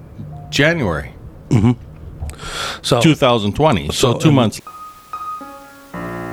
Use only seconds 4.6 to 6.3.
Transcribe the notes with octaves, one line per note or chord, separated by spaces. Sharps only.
D#6
D#6
C#4
A#1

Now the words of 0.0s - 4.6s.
January mm-hmm. So 2020. So, So, two months